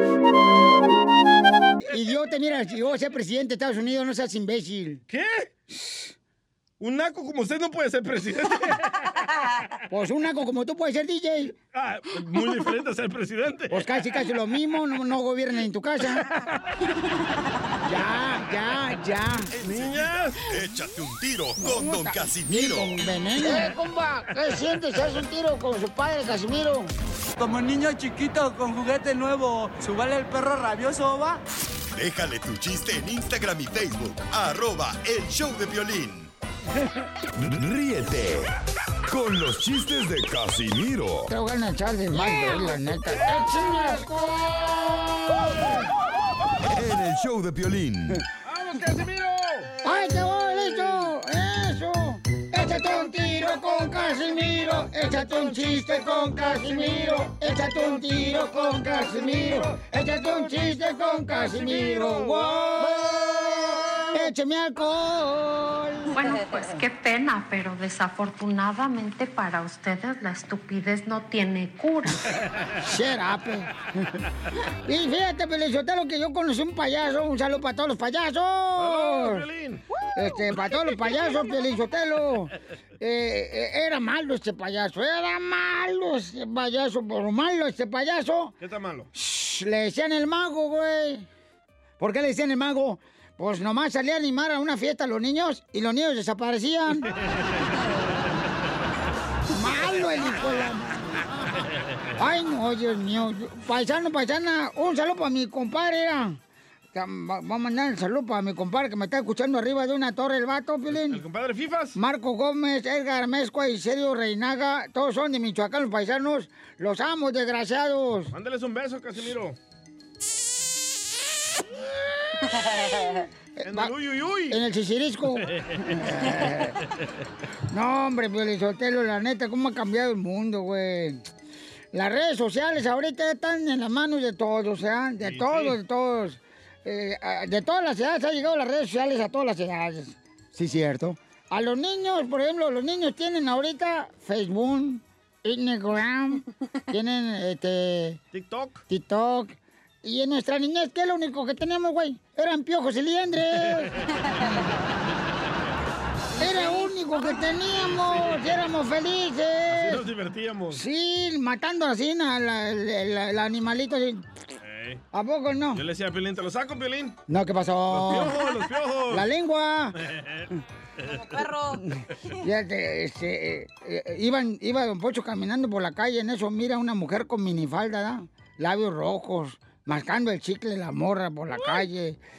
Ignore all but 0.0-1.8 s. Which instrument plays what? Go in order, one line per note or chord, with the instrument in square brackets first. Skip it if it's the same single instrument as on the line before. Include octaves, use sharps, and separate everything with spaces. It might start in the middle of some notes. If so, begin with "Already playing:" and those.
Already playing: [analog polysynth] G3 C4 E4 A#4 C#5
[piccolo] A#5
C6
G#5
[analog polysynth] G#3 C#4 F4 [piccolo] A#5
[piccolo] A#5
G#5
G5
G#5
G5